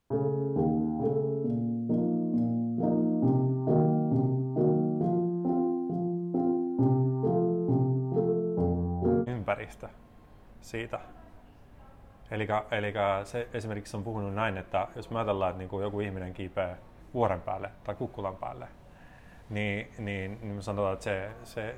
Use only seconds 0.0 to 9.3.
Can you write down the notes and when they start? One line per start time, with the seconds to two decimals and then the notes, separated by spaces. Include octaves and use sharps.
0.10 C#3 A3
0.56 D#2
0.99 C#3 A3
1.44 A#2
1.89 F3 A#3 D#4
2.33 A#2
2.78 F3 A#3 D#4
3.22 C3
3.67 D#3 F#3 A#3
4.11 C3
4.56 D#3 F#3 A#3
5.01 F3
5.45 C4 F4
5.89 F3
6.34 C4 F4
6.79 C3
7.23 F3 A3
7.68 C3
8.12 F3 A3
8.57 F2
9.01 C#3 F#3 A#3